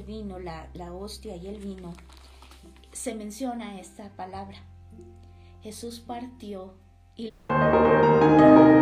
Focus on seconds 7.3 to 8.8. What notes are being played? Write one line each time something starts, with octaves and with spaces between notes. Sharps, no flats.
D#2 C5
D#5
D#2
A#4
D#2 C5
D#2 A#5
D#3 G#5
C3 D#5
A#4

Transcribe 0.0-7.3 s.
vino, la, la hostia y el vino, se menciona esta palabra. Jesús partió y